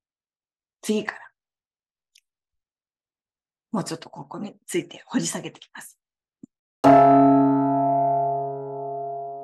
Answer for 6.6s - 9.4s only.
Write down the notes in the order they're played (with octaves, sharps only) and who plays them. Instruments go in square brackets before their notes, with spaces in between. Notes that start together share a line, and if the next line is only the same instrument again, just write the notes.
[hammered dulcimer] C#3 E5 A5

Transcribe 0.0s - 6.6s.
次から、もうちょっとここについて掘り下げてきます。